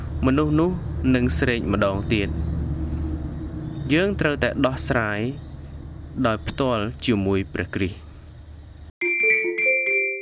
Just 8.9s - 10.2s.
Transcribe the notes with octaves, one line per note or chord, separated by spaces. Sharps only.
F4 C7 D7
A4 D7
B6 C#7
F4
C7 D7
C5
G4 C7 D7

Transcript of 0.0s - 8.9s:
មនុស្សនោះនឹងស្រែកម្ដងទៀតយើងត្រូវតែដោះស្រាយដោយផ្ទាល់ជាមួយព្រះគ្រីស្ទ